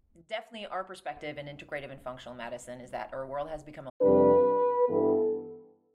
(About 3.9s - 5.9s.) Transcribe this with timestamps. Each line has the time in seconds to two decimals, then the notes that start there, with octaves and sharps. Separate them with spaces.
4.01 F2 C3 G3 D4 B4
4.86 G2 E3 B3 A4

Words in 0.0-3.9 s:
definitely our perspective in integrative and functional medicine is that our world has become a